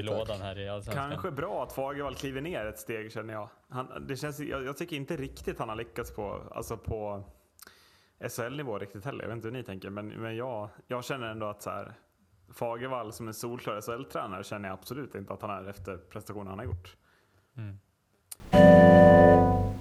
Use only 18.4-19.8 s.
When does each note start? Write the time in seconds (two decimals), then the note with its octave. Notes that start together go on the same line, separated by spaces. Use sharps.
18.54 G1 F2 B3 D5